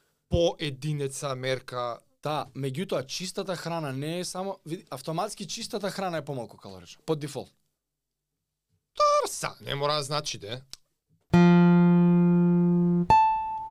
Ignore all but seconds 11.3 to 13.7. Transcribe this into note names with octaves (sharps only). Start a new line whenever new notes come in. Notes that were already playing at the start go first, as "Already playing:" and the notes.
F3
A5